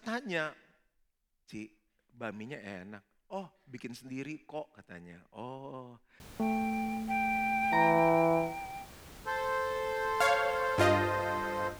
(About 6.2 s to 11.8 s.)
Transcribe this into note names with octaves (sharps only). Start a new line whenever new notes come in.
A3 G5
G5
E3 A#5
A4 C5
C#5 F5
G2 F4 D#5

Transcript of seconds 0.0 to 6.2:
tanya, Ci baminya enak. Oh bikin sendiri kok katanya. Oh